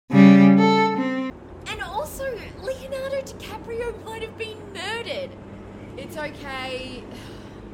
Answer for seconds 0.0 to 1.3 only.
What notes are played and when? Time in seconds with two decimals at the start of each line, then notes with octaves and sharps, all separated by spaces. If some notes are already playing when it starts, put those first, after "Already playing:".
0.11 C#3 G3
0.59 A4
0.98 C4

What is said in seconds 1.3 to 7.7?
And also, Leonardo DiCaprio might have been murdered. It's okay.